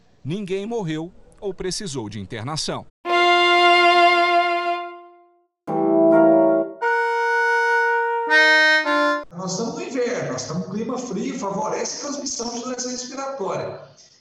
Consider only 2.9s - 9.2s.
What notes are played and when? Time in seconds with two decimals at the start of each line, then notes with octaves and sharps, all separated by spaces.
3.07 F4 F5
5.67 E3 G3 A3
6.11 E4 A#4 C#5 F5
6.82 A#4 F#5
8.30 D#4
8.85 D4 F4